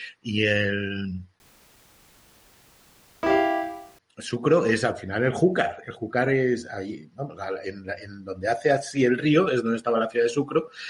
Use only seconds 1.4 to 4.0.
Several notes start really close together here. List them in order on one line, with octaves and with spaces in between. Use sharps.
E4 G4 F5